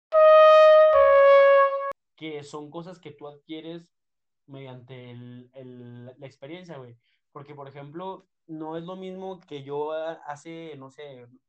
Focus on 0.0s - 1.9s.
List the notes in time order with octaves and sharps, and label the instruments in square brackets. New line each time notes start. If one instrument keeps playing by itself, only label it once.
[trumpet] D#5
C#5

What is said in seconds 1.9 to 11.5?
que son cosas que tú adquieres mediante el, el- la experiencia, güey. Porque, por ejemplo, no es lo mismo que yo hace, no sé,